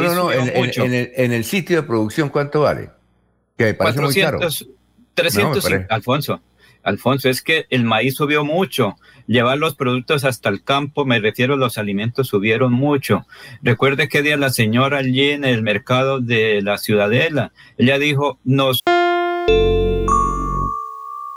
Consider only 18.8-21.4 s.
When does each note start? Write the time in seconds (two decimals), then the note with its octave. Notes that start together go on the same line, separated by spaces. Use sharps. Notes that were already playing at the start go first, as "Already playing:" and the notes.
18.87 F4
19.48 F#1 A4
20.08 C#6 D6